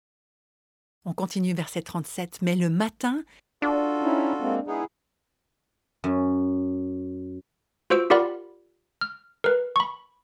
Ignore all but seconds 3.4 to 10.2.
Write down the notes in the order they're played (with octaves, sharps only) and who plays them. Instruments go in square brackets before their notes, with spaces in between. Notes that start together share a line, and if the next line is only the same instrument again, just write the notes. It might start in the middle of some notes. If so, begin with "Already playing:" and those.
[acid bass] D4 [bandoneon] F4 F#4 A4
[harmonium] C#4 D#4 E4
G#3 A#3 C4
[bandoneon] G#3 B3 D#4 [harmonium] E4 G#4
[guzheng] F#2
[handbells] F4 F#4 C5 E6 D7
F4 G4 A#4 D5 F#5 B5
F6
A#4 B4
B5 C#6